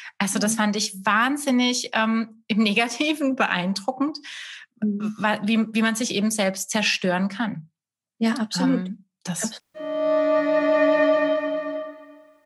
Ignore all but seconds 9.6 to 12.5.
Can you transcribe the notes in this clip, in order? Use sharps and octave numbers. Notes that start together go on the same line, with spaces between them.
D4 D#5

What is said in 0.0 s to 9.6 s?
Also das mhm. fand ich wahnsinnig ähm, im Negativen beeindruckend, mhm. wie, wie man sich eben selbst zerstören kann. Ja, absolut. Ähm, das absolut.